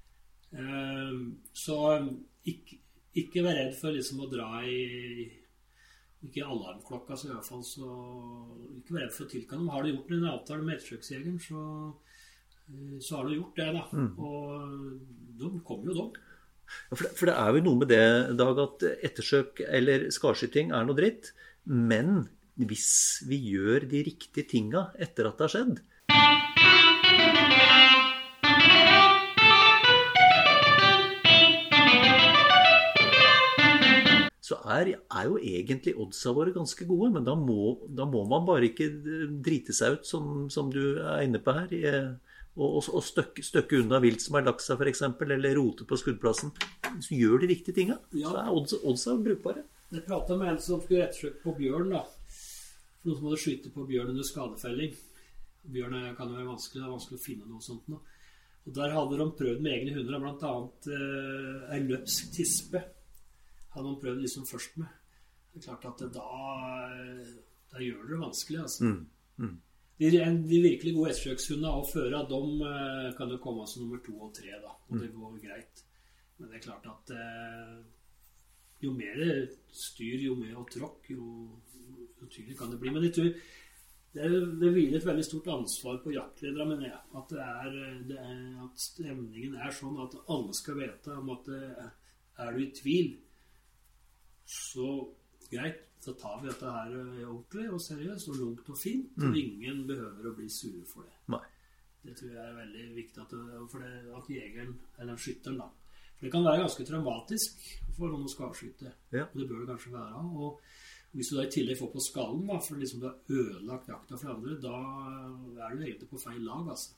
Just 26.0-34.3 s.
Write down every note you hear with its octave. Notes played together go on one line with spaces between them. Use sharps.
D4
E4
F#4
E4
F#4
E4
D4
C4
D4
C4
D4
E4
F#4
E4
F#4
G4
A4
G4
A4
B4
F#5
E5
D5
D5
G4
E4
D4
B3
C4
E4
D5
F#5
E5
D5
C5
D5
C5
D4
C4
D4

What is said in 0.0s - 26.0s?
Um, så ikke, ikke vær redd for liksom å dra i Ikke alarmklokka, så i hvert fall så Ikke vær redd for å tilkalle dem. Har du gjort en avtale med ettersøksjegeren, så, eh, så har du gjort det, da. Mm. Og de kommer jo, de. Ja, for, det, for det er jo noe med det, Dag, at ettersøk eller skarskyting er noe dritt. Men hvis vi gjør de riktige tinga etter at det har skjedd,